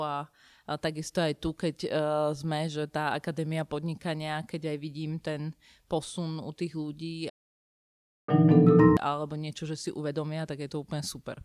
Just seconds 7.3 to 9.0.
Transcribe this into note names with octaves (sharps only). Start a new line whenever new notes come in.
A#2 D3 E3 F#3 D4 D#4
B2 F3 F#3 B3 D4 A4
A#2 A4 E6
D#2 D#4 A#5 C6 E6 A#6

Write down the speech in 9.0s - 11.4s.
alebo niečo, že si uvedomia, tak je to úplne super